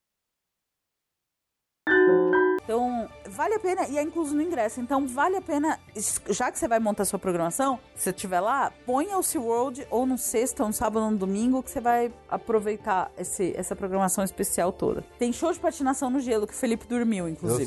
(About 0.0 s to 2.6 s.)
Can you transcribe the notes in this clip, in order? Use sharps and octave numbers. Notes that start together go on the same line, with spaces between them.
D#4 F#4 F#6 G6 A6
F3 F#3
B5 G6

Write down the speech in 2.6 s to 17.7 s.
Então, vale a pena, e é incluso no ingresso. Então, vale a pena, já que você vai montar sua programação, se você estiver lá, ponha o SeaWorld ou no sexta, ou no sábado, ou no domingo, que você vai aproveitar esse, essa programação especial toda. Tem show de patinação no gelo, que o Felipe dormiu, Eu inclusive.